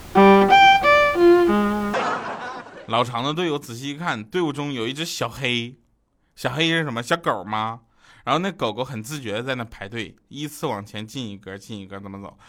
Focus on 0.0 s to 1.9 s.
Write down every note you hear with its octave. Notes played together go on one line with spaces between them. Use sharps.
G3
G5
D5
F4
G#3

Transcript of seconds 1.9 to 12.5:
老长的队，我仔细一看，队伍中有一只小黑，小黑是什么？小狗吗？然后那狗狗很自觉的在那排队，依次往前进一格，进一格，怎么走？